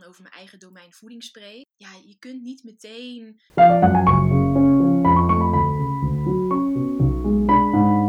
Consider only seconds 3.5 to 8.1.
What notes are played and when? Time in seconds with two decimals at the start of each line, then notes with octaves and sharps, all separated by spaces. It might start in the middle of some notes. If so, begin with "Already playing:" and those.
3.57 F3 F5
3.69 D5
3.82 F#2 F#5
3.95 G#5
4.07 F#1 C#6
4.31 C#3
4.55 C#4
4.80 F3
5.05 F2 B5
5.16 C#6
5.29 A3 C#6
5.41 B5
5.53 D2 B5
5.78 C#3
6.02 D2
6.26 F#3
6.51 C#4 C#6
6.75 B2
7.00 B1
7.24 G#3
7.49 D4 B5
7.73 G#2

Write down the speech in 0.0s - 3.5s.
over mijn eigen domein voeding spreek, ja, je kunt niet meteen